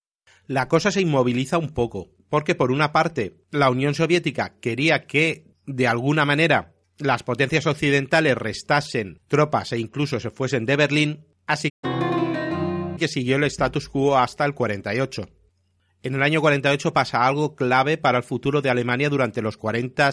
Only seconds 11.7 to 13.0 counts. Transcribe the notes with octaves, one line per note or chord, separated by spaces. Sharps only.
E2 C3 E3 F#4
F4
F4
E4
D#4
F#2 D#3 F4